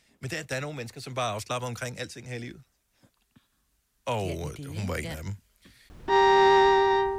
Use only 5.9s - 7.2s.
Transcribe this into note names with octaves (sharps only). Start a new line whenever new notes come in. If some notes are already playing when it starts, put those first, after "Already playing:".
G4 A#5